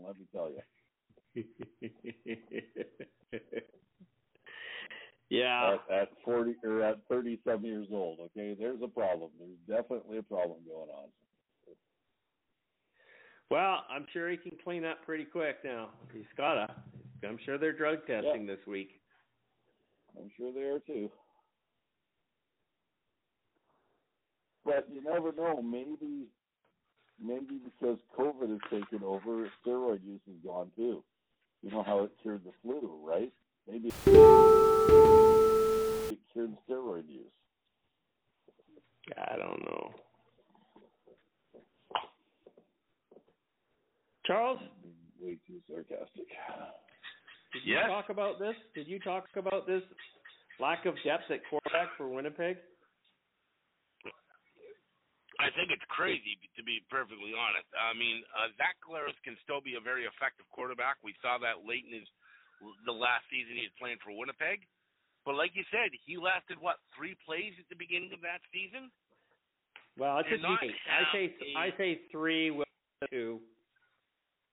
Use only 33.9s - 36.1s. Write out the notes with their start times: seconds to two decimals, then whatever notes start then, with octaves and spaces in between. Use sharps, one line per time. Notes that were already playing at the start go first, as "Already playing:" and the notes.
34.07 G4
34.14 A4
34.89 A4
35.05 A4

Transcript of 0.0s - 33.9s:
Let me tell you. yeah. At, at 40 or at thirty-seven years old, okay, there's a problem. There's definitely a problem going on. Well, I'm sure he can clean up pretty quick now. He's gotta. I'm sure they're drug testing this week. I'm sure they are too. But you never know. Maybe, maybe because COVID has taken over, steroid use is gone too. You know how it cured the flu, right? Maybe